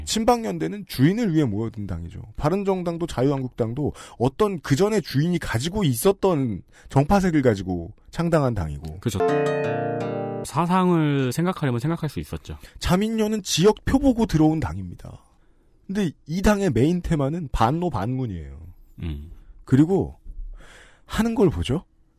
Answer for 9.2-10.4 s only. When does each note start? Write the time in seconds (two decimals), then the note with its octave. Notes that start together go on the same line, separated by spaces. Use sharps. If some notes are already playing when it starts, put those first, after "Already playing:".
Already playing: F2 F4 A4
9.28 D3 D#5
9.46 D#5
9.64 A#2
10.00 G3